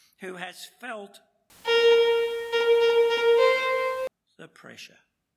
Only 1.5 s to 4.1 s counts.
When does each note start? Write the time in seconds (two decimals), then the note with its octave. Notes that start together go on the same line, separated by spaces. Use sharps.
1.65 A#4
2.52 A#4
2.80 A#4
3.10 A#4
3.37 C5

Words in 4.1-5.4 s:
the pressure,